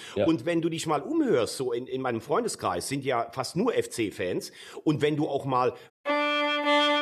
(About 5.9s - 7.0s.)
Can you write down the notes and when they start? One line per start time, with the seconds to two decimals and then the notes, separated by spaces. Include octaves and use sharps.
6.08 D4
6.65 D4